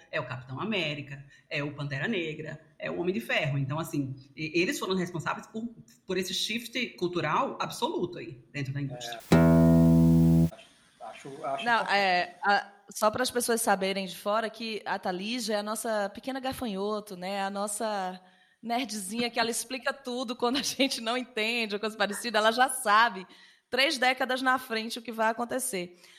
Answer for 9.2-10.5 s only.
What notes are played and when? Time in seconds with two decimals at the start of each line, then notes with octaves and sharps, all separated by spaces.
9.32 E2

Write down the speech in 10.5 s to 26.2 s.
É, acho, acho Não, é, a só para as pessoas saberem de fora que a Thalija é a nossa pequena gafanhoto, né? A nossa nerdzinha que ela explica tudo quando a gente não entende ou coisa parecida, ela já sabe três décadas na frente o que vai acontecer.